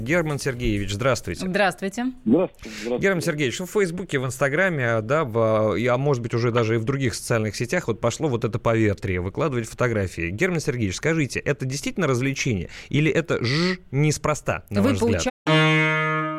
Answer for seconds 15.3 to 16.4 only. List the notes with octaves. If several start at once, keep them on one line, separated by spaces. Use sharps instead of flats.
D#3